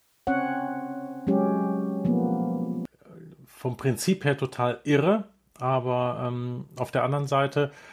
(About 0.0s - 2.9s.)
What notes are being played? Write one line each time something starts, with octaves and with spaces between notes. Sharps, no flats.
C4 C#4 C#5 F#5
F#3 G#3 C#4 G4
F3 A#3 B3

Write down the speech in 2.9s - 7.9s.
vom Prinzip her total irre, aber ähm, auf der anderen Seite,